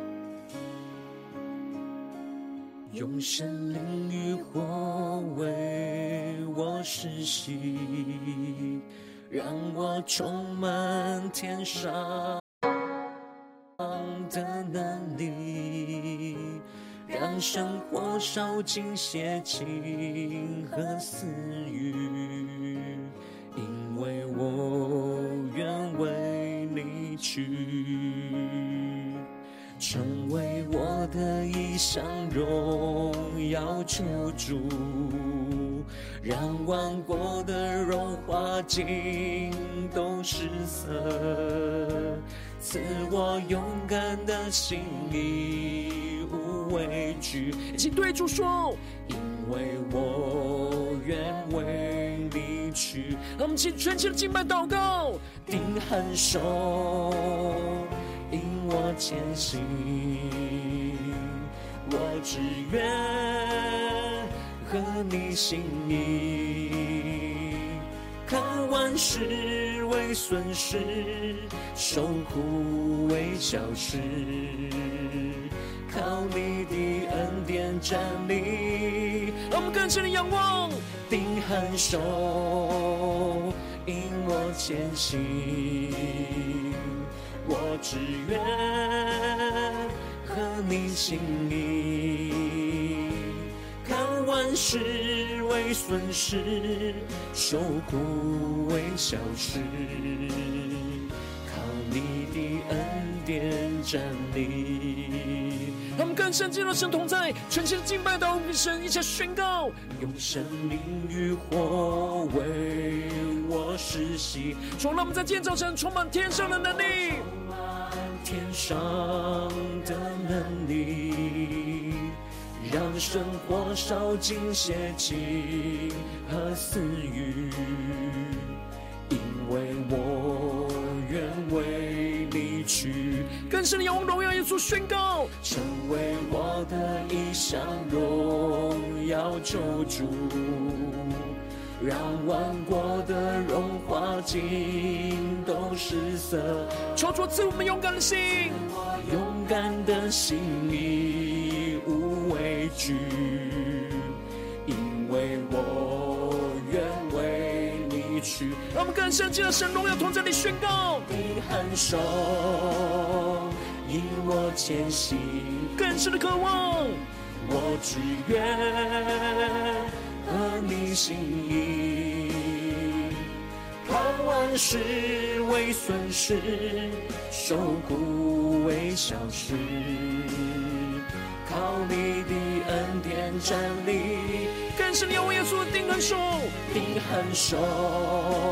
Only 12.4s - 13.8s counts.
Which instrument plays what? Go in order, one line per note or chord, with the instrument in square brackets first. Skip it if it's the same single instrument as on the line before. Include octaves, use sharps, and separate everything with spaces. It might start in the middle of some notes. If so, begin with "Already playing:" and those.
[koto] B3 C#4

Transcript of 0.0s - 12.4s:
用神灵与火为我施洗，让我充满天上